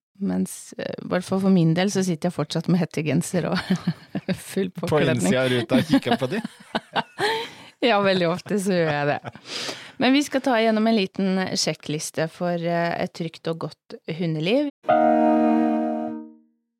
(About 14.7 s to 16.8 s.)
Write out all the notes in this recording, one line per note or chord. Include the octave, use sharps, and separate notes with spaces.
A#3 D#4 D#5 F5 F#5